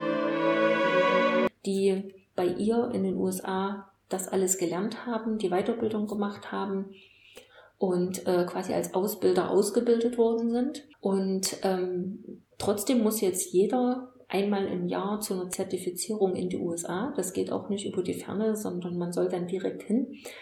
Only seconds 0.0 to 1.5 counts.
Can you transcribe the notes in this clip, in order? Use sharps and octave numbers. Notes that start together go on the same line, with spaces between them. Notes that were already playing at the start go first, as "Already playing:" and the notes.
Already playing: E3 A3 D4 C5 D5
B4 C#5
F#3 A#3 D4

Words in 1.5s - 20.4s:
die bei ihr in den USA das alles gelernt haben, die Weiterbildung gemacht haben und äh, quasi als Ausbilder ausgebildet worden sind. Und ähm, trotzdem muss jetzt jeder einmal im Jahr zu einer Zertifizierung in die USA. Das geht auch nicht über die Ferne, sondern man soll dann direkt hin.